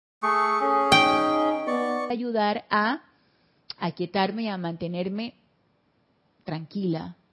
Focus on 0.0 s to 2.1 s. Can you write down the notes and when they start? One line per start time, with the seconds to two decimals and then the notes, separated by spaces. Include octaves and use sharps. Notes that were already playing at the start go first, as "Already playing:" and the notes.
0.23 A3 G#4 C#6
0.61 C#4 G#4 A4
0.92 D#4 G5
1.67 B3 D5 C#6